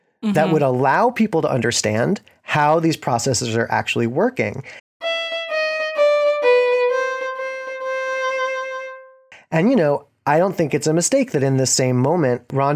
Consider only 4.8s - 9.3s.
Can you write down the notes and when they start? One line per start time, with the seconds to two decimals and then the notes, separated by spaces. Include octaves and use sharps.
5.03 E5
5.50 D#5
5.96 D5
6.43 B4
6.91 C5
7.37 C5
7.83 C5